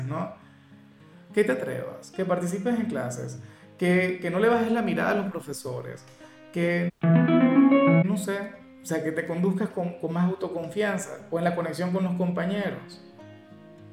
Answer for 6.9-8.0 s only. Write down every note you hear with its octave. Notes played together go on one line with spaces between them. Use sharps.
E3
B3
E4
C4
C#4
C#5
E3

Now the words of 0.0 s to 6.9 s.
¿no? Que te atrevas, que participes en clases, que, que no le bajes la mirada a los profesores, que